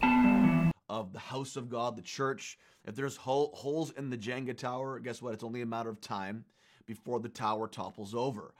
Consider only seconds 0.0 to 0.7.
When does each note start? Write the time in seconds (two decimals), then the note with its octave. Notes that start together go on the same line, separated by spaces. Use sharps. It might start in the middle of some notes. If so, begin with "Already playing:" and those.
0.03 B3 A5
0.24 G3
0.44 E3